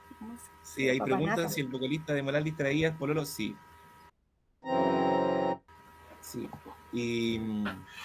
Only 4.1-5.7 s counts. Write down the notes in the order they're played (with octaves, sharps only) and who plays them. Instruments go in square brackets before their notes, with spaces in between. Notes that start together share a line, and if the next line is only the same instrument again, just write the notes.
[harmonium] F#2 C#3 E3 C4 A#5